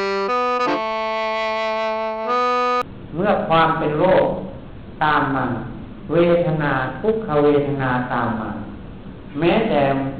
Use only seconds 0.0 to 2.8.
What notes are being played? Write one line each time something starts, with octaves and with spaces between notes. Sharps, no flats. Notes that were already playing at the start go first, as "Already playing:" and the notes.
Already playing: G3
B3
B3
D3 F3 A3
B3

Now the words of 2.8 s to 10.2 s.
เมื่อความเป็นโรคตามมาเวทนาทุกขเวทนาตามมาแม้แต่